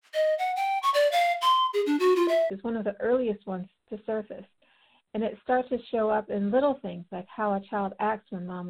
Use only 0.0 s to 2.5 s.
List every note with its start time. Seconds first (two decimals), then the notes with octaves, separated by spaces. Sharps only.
0.14 D#5
0.39 F#5
0.56 G5
0.83 C#6
0.94 D5
1.12 F5
1.42 C6
1.73 G#4
1.86 D4
1.99 F#4
2.16 F4
2.28 E5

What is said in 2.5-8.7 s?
is one of the earliest ones to surface, and it starts to show up in little things like how a child acts when mom